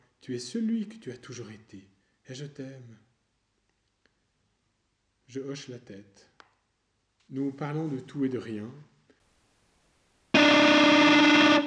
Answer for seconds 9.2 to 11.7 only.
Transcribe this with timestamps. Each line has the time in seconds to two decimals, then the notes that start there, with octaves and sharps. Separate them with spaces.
10.35 D4 D#4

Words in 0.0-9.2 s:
tu es celui que tu as toujours été, et je t'aime. Je hoche la tête. Nous parlons de tout et de rien.